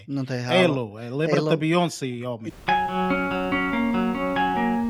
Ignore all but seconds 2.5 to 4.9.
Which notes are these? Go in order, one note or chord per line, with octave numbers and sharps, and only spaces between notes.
F#3 G#5
F#3
C#4
F#3
C#4
A#3
F#3
C#4
F#3 G#5
A#3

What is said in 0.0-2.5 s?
Não tem Halo. Halo, é, lembra-te da Beyoncé, homem.